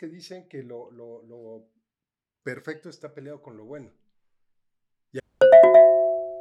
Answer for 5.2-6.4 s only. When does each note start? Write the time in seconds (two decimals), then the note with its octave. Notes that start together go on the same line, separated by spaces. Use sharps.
5.41 C5
5.52 E5
5.63 F#4
5.74 E5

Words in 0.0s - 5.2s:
que dicen que lo, lo, lo perfecto está peleado con lo bueno. Y